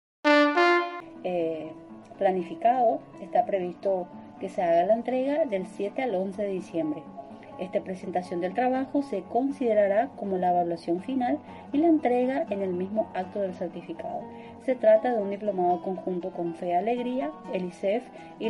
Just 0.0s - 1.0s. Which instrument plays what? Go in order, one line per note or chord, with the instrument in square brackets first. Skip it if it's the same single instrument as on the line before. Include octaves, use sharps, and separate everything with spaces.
[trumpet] D4
F4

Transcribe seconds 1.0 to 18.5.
eh, planificado está previsto que se haga la entrega del 7 al 11 de diciembre. Esta presentación del trabajo se considerará como la evaluación final y la entrega en el mismo acto del certificado. Se trata de un diplomado conjunto con Fe Alegría, el ICEF y